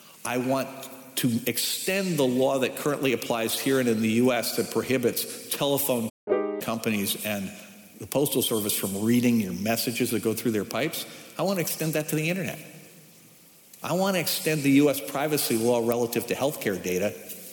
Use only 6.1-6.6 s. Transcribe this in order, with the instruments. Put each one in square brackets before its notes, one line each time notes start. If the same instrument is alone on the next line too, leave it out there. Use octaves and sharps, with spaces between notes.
[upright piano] G#3 D#4 G4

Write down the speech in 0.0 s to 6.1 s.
I want to extend the law that currently applies here and in the US that prohibits telephone